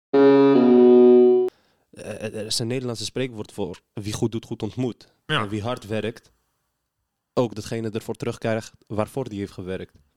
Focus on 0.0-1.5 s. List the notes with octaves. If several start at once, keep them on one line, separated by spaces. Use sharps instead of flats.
C#3
B2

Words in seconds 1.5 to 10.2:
eh, er is een Nederlandse spreekwoord voor wie goed doet, goed ontmoet. Ja. En wie hard werkt, ook datgene ervoor terugkrijgt waarvoor die heeft gewerkt.